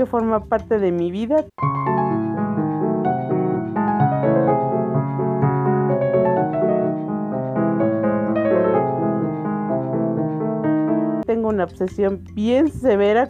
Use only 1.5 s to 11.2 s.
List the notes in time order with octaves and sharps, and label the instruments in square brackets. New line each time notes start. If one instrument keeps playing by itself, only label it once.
[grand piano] C6
C#3 C#6
C6
F#3 A3 A5
G#5
A2
E3 G#3
D#3
F#3 A3
C3 F#5
D#3 F#3
A2
G#3 A5
G#5
C#3 F#5
D#5
E3 A3 C#5
C5
C3 G#4
F#3 A3
C#3
F#3 A3
C#3 F#4
G#3 F#4
C3 C#5
C#5
F#3 A3 C#5
A5
D#3 F#5
E5
F#3 A3
D#5
D#3
G#3
C3
E3 G#3
A2 C#5
G#3 C5
A2
D#5
C#5
F#3 A3 C5
A4
C3 G#4
E3 G#3
D#3
G#3
C3 E4
E3 A3
D#3
A3
D#3 D#4
A3 E4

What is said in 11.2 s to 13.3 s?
Tengo una obsesión bien severa